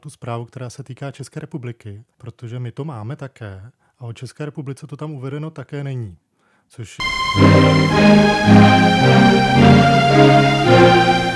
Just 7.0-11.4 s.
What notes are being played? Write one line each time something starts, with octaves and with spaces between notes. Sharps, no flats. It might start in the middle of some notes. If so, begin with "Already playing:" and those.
Already playing: C6
G2 D#3 G3 C4
D#2 D#3 G#3 D#4 G#5
G#2 F3 G#3 C4 G5
C3 G3 A#3
F2 C#3 G3 A#3 F5
C#3 G#3 D#4
A#2 F3 C4 F4 G5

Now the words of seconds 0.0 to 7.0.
tu zprávu, která se týká České republiky, protože my to máme také a o České republice to tam uvedeno také není. Což